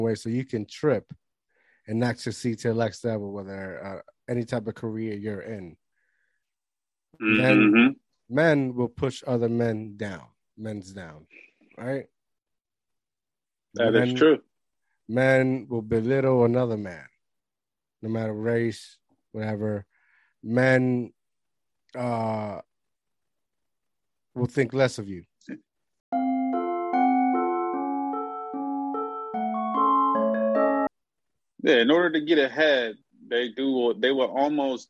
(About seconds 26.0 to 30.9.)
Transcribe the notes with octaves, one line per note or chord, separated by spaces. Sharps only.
C4 F5
F4 A4 F5
C4 F#5
F4 A4
C#4
A4
C#4
A4
A3 F#5
C#6
C#4 A4 C6
A3 C#5
C#5
C#4 A4 D#5